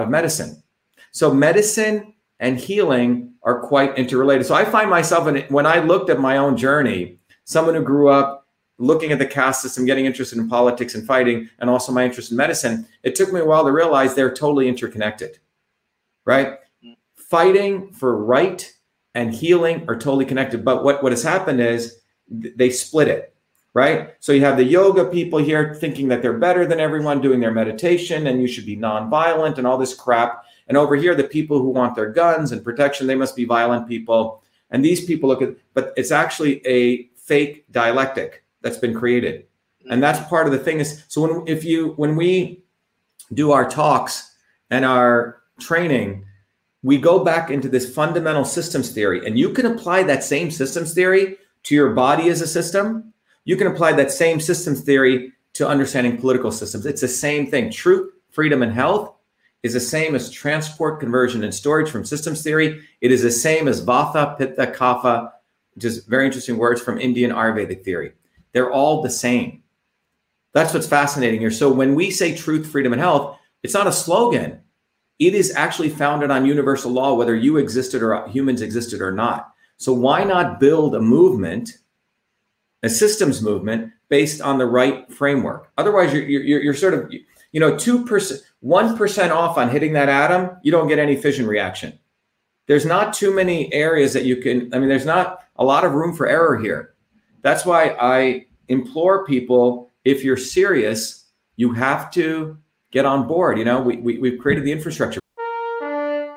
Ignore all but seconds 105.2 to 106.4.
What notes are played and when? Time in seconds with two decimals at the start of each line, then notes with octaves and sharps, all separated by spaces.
105.38 A#4
105.81 D4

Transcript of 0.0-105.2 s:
of medicine. So medicine and healing are quite interrelated. So I find myself in when I looked at my own journey, someone who grew up looking at the caste system, getting interested in politics and fighting, and also my interest in medicine, it took me a while to realize they're totally interconnected, right? Fighting for right and healing are totally connected. But what, what has happened is they split it, right? So you have the yoga people here thinking that they're better than everyone doing their meditation and you should be nonviolent and all this crap. And over here, the people who want their guns and protection, they must be violent people. And these people look at, but it's actually a fake dialectic that's been created and that's part of the thing is so when if you when we do our talks and our training we go back into this fundamental systems theory and you can apply that same systems theory to your body as a system you can apply that same systems theory to understanding political systems it's the same thing truth freedom and health is the same as transport conversion and storage from systems theory it is the same as vata pitta kapha which is very interesting words from indian ayurvedic theory they're all the same. That's what's fascinating here. So when we say truth, freedom, and health, it's not a slogan. It is actually founded on universal law, whether you existed or humans existed or not. So why not build a movement, a systems movement based on the right framework? Otherwise, you're, you're, you're sort of, you know, 2%, 1% off on hitting that atom, you don't get any fission reaction. There's not too many areas that you can, I mean, there's not a lot of room for error here. That's why I implore people if you're serious, you have to get on board. You know, we, we, we've created the infrastructure